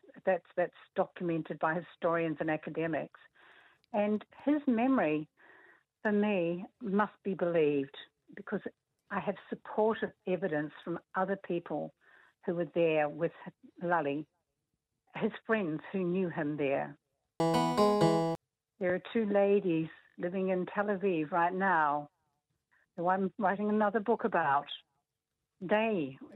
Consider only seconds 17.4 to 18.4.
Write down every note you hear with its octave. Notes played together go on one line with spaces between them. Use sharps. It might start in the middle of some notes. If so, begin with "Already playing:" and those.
Already playing: E3
B3
G#3
E3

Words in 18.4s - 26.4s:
There are two ladies living in Tel Aviv right now who I'm writing another book about. They